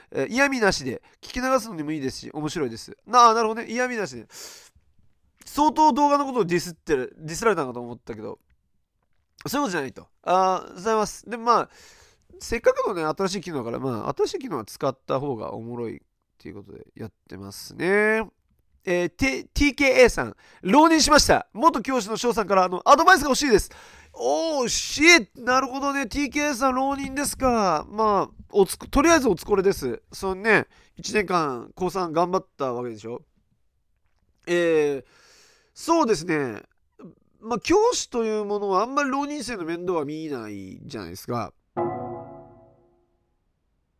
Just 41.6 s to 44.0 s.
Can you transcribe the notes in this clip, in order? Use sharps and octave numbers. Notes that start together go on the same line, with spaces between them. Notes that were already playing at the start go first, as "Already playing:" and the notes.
G1 A#2 B3 C#4 F4 E5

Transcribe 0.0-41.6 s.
えー嫌味なしで聞き流すのにもいいですし、面白いです。なあ、なるほどね。嫌味なしで。相当動画のことをディスってる、ディスられたのかと思ったけど、そういうことじゃないと。あーございます。で、まあ、せっかくのね、新しい機能だから、まあ、新しい機能は使った方がおもろいっていうことでやってますね。えー T- TKA さん、浪人しました。元教師の翔さんからあのアドバイスが欲しいです。おー、シーなるほどね。TKA さん浪人ですか。まあ、おつとりあえずお疲れです。そのね、1年間、高3頑張ったわけでしょ。えー、そうですね。まあ、教師というものはあんまり浪人生の面倒は見ないじゃないですか。